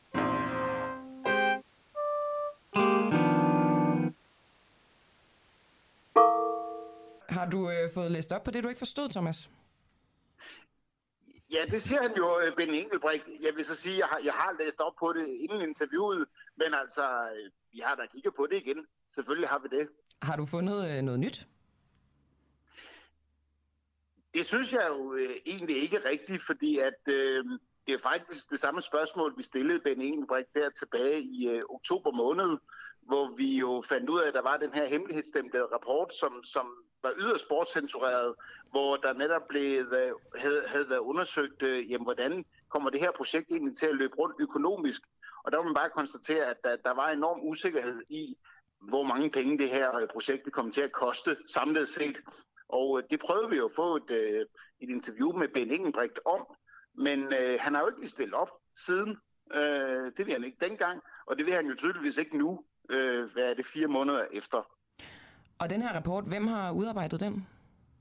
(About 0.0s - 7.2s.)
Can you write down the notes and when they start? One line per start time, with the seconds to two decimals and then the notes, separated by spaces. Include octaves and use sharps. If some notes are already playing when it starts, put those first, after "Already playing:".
0.14 A#1 E2 G#2 C4 C5
1.26 G#3 G4 C5 G5
1.97 D5
2.76 G#3 A#3 G4
3.11 D#3 F3 B3 D4
6.16 E4 A4 A#4 F5 C#6 D6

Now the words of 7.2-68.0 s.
Har du øh, fået læst op på det, du ikke forstod, Thomas? Ja, det siger han jo, øh, Benny Engelbrecht. Jeg vil så sige, at jeg har, jeg har læst op på det inden interviewet, men altså, øh, vi har da kigget på det igen. Selvfølgelig har vi det. Har du fundet øh, noget nyt? Det synes jeg jo øh, egentlig ikke rigtigt, fordi at øh, det er faktisk det samme spørgsmål, vi stillede Ben Engelbrecht der tilbage i øh, oktober måned, hvor vi jo fandt ud af, at der var den her hemmelighedsstemplede rapport, som, som var yderst sportscensureret, hvor der netop blev, øh, havde, havde været undersøgt, øh, jamen, hvordan kommer det her projekt egentlig til at løbe rundt økonomisk. Og der må man bare konstatere, at der, der var enorm usikkerhed i, hvor mange penge det her øh, projekt vil komme til at koste samlet set. Og øh, det prøvede vi jo at få et, et interview med Ben Engelbrecht om, men øh, han har jo ikke stillet op siden. Øh, det vil han ikke dengang, og det vil han jo tydeligvis ikke nu, øh, hvad er det, fire måneder efter. Og den her rapport, hvem har udarbejdet den?